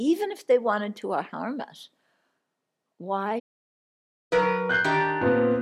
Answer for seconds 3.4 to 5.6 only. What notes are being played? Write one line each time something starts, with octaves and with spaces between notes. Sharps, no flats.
F#3 A#4 B4
F#6 G6 C7
D#3 D4 G4
A#2 B3 C4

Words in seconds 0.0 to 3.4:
even if they wanted to harm us, why